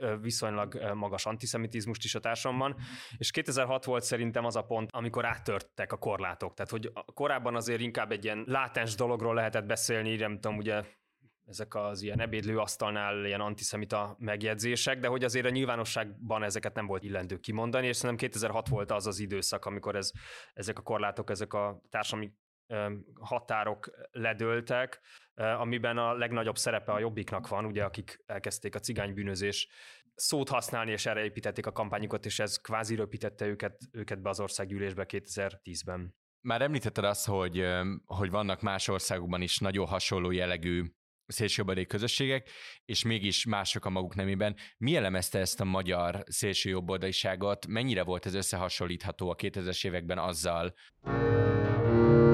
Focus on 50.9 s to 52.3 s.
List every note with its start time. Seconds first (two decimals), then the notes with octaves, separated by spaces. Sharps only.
51.05 A#1 C#3
51.25 G#2
51.45 G#3
51.64 A#1
51.84 D#2 A#2
52.04 C#3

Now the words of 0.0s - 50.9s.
viszonylag magas antiszemitizmust is a társadalomban. És 2006 volt szerintem az a pont, amikor áttörtek a korlátok. Tehát, hogy korábban azért inkább egy ilyen látens dologról lehetett beszélni, nem tudom, ugye ezek az ilyen ebédlőasztalnál ilyen antiszemita megjegyzések, de hogy azért a nyilvánosságban ezeket nem volt illendő kimondani, és szerintem 2006 volt az az időszak, amikor ez, ezek a korlátok, ezek a társadalmi határok ledőltek, amiben a legnagyobb szerepe a jobbiknak van, ugye, akik elkezdték a cigánybűnözés szót használni, és erre építették a kampányukat, és ez kvázi röpítette őket, őket be az országgyűlésbe 2010-ben. Már említetted azt, hogy, hogy vannak más országokban is nagyon hasonló jellegű szélsőjobbadék közösségek, és mégis mások a maguk nemében. Mi elemezte ezt a magyar szélsőjobboldaliságot? Mennyire volt ez összehasonlítható a 2000-es években azzal,